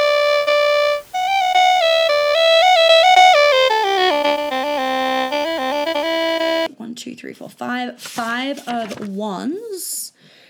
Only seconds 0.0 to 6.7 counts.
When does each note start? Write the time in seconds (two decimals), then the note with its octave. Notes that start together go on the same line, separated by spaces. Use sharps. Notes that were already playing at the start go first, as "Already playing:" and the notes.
Already playing: D5
0.47 D5
1.14 F#5
1.28 G5
1.41 F#5
1.55 F#5
1.81 E5
2.09 D5
2.35 E5
2.62 F#5
2.76 E5
2.89 E5
3.03 F#5
3.16 F#5
3.34 D5
3.53 C5
3.70 A4
3.84 G4
3.98 F#4
4.11 D4
4.24 D4
4.37 D4
4.51 C4
4.64 D4
4.78 C4
5.32 D4
5.45 E4
5.59 C4
5.72 D4
5.86 E4
5.95 D4
6.03 E4
6.40 E4